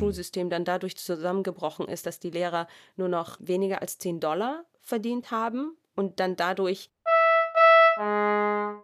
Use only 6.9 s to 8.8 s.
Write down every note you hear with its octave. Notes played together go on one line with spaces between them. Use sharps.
E5
E5
G#3